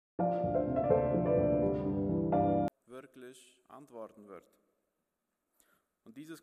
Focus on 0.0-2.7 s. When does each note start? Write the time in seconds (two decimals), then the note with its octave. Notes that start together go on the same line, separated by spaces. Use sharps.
0.19 F3 D5 F5
0.44 D2
0.54 C5 E5
0.67 C3
0.76 E5
0.84 D5
0.90 D2 A4 C5
1.14 F3
1.26 B4 D5
1.38 D2
1.62 G3
1.85 G2
2.09 E3
2.32 G2 D5 F5